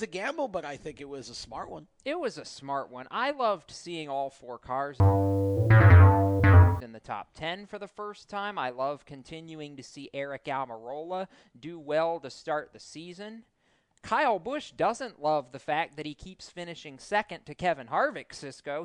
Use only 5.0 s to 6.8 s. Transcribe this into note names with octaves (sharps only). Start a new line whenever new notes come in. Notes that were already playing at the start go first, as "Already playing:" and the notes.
Already playing: G2
A2
A2
G2
F2
G2
G2
F2